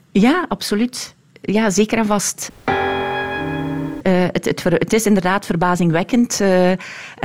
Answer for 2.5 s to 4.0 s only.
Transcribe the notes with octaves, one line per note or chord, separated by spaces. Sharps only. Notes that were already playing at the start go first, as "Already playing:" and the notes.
F1 G4 G#5
D#3 C#4 D#4